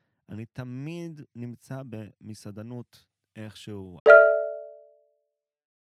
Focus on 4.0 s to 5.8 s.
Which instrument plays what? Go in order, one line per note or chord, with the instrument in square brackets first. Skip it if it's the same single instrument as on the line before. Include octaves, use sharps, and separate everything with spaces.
[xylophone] A4 D5 E5 F6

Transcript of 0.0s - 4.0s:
אני תמיד נמצא במסעדנות איכשהו.